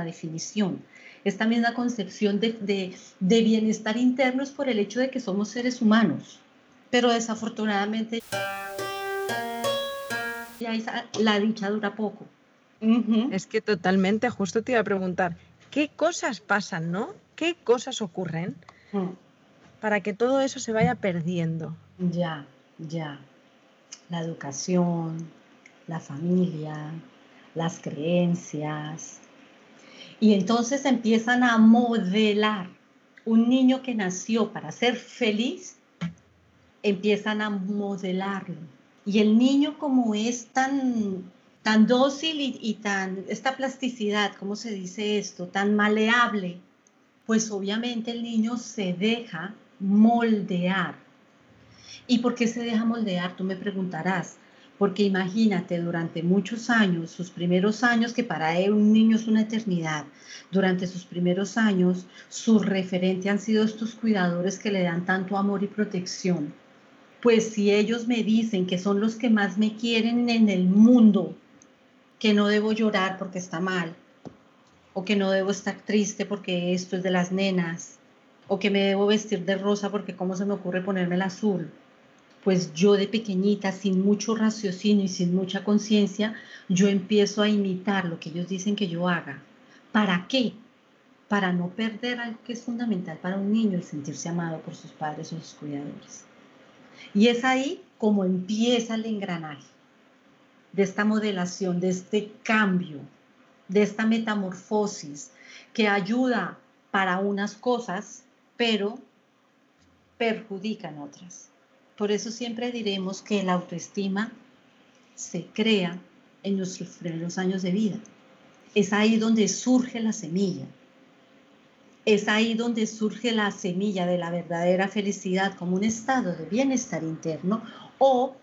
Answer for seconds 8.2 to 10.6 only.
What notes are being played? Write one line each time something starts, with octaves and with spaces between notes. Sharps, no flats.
G3
G4
A#3
C#5
A#3